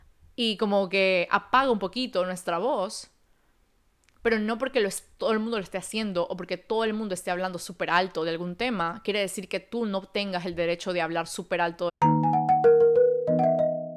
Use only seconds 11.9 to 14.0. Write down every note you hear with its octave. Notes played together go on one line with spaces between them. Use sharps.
D#3 A#3 D#4 A#5
G#5
F#5
F#5
A#4
A#4
B4
E3 B3 D#4 D#5
F#5
E5
D#5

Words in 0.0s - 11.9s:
y como que apaga un poquito nuestra voz, pero no porque todo el mundo lo esté haciendo o porque todo el mundo esté hablando súper alto de algún tema, quiere decir que tú no tengas el derecho de hablar súper alto